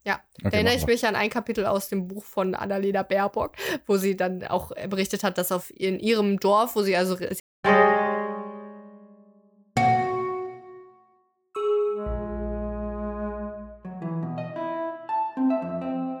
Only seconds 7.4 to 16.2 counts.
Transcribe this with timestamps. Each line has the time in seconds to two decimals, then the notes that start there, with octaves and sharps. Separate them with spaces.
7.64 G3 G#3 C#5 D#5
9.77 F#4
11.55 G#4 C#6 E6
11.90 G#3
12.06 A#1
13.85 F#3
14.02 E3
14.23 B2
14.38 D#5
14.56 E4
15.09 A5
15.37 C4
15.50 E5
15.62 F2
15.81 C4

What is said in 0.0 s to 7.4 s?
Mal. Ja, Okay, da erinnere ich mich an ein Kapitel aus dem Buch von Annalena Baerbock, wo sie dann auch berichtet hat, dass auf in ihrem Dorf, wo sie also ist